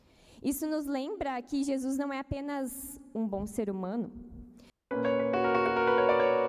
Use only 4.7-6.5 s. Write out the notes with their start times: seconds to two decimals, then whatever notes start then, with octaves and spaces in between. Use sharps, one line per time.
4.91 A#2 A#3 C#4 B4
5.05 C#5
5.20 B4
5.33 F#4
5.44 A#4
5.55 F#4
5.66 F#4
5.76 A#4
5.87 B4
5.98 C#5
6.09 D5
6.20 C#5